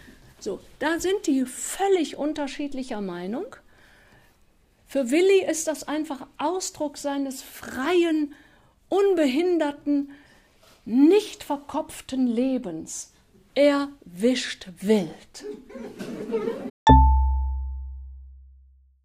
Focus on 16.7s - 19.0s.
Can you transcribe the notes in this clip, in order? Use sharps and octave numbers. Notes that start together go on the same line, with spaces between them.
C2 A5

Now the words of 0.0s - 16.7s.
So, da sind die völlig unterschiedlicher Meinung. Für Willi ist das einfach Ausdruck seines freien, unbehinderten, nicht verkopften Lebens. Er wischt wild.